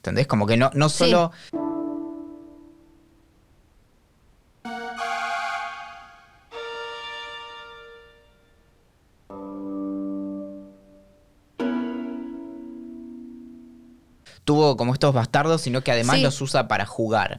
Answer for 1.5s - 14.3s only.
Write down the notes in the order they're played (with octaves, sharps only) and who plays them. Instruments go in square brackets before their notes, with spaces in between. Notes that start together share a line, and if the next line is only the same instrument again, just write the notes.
[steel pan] D4 E4
[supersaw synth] A#3 F#5
F5 G5 G#5 C#6 D#6 F#6
[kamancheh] A#4 D5
[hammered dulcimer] G2
[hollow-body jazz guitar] B3 C#4 E4 A#4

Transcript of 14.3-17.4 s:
tuvo como estos bastardos, sino que además los usa para jugar.